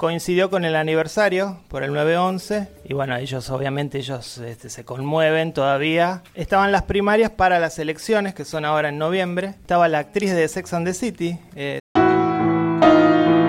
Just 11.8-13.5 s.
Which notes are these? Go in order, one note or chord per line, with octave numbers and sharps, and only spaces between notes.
A2 E3 E4 F#4
A2 E3
A2 E3 D#4 F4
A2 E3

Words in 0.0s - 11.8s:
Coincidió con el aniversario por el 9-11. Y bueno, ellos obviamente ellos este, se conmueven todavía. Estaban las primarias para las elecciones, que son ahora en noviembre. Estaba la actriz de Sex and the City, eh,